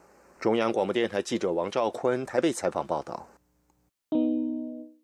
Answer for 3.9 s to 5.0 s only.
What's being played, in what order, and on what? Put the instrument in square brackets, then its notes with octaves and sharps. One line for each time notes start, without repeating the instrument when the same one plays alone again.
[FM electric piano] B3 D#4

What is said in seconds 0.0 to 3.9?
中央广播电台记者王兆坤台北采访报道。